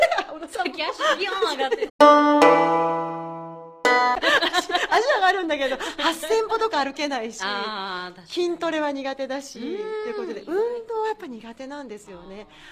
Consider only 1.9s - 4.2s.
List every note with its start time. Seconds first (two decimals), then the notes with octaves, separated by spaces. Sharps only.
2.00 D4
2.42 E3
3.85 B3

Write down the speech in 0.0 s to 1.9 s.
小野さん足ビヨーン上がってる。